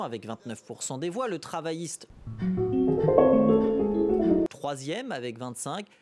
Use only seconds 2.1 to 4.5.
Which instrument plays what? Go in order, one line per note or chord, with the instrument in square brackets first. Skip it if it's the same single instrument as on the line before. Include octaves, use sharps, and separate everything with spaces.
[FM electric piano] A2
F#3
[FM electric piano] A2 [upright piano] F#4
[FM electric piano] C4
[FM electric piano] D#3 [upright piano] G#4
[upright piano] A4
[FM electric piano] D#3 [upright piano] C5
[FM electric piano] C4 [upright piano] C#5
[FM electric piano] A3
[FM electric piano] C#4 [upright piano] A4
[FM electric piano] C#4
[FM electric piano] G#3 [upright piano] G#4
[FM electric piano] E4
[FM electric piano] A3 [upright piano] F#4
[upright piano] E4
[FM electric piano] F#3 [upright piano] D#4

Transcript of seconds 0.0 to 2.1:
avec 29% des voix, le travailliste